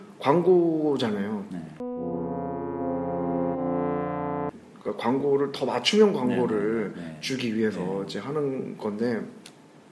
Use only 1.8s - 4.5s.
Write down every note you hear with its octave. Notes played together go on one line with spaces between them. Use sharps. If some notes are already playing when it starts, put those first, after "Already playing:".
Already playing: B3
F2 C#3 F3
C4
F2 D3 F3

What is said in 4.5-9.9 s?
네. 그러니까 광고를 더 맞춤형 광고를 네, 네, 네. 주기 위해서 네. 이제 하는 건데